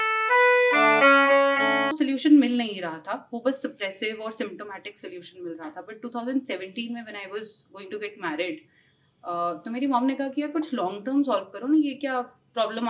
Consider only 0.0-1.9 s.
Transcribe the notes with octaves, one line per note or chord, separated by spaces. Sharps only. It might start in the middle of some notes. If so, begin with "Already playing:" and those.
Already playing: A4
B4
D3 A3 D4
C#4
C#4
D3 A3 C#4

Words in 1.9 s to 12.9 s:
सोल्यूशन मिल नहीं रहा था वो बस सप्रेसिव और सिम्टोमेटिक सोल्यूशन मिल रहा था। बट 2017 में when I was going to get married तो मेरी मॉम ने कहा कि यार कुछ लॉन्ग टर्म सॉल्व करो ना ये क्या प्रॉब्लम